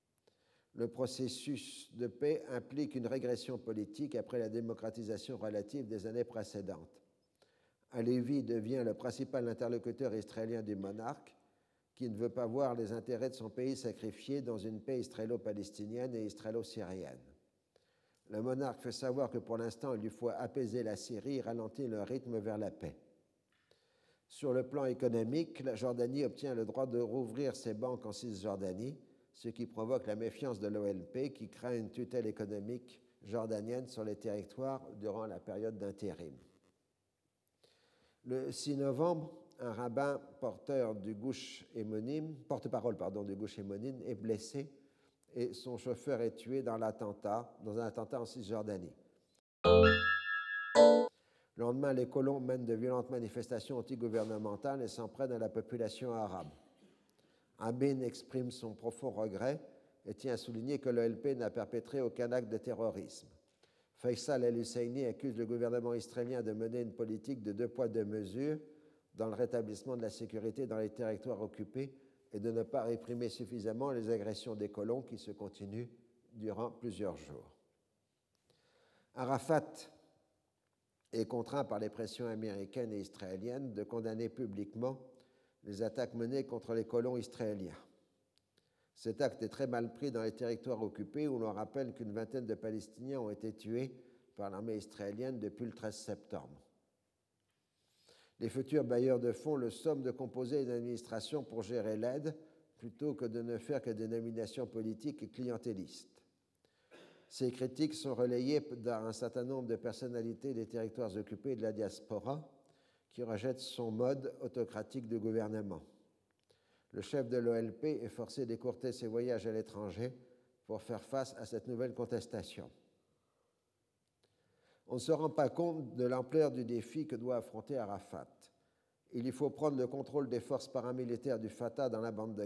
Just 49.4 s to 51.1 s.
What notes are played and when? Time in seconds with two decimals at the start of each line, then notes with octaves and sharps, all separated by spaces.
49.64 F2 A3 C4 D#6
49.83 E6 F6 G#6 A6
50.75 A#3 D4 A4 B4